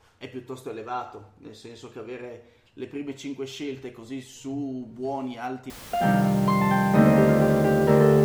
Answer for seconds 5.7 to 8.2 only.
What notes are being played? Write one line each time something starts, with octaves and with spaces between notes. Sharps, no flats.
F5
F2 C3 D#3 G3 D4 G5
F5
C6
A5
G5
D#2 D3 A3 C4 D#4 D#5
C5
G4
F4
G4
G4
D2 D3 A3 D4 A#4
A4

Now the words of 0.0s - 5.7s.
è piuttosto elevato, nel senso che avere le prime 5 scelte così su buoni alti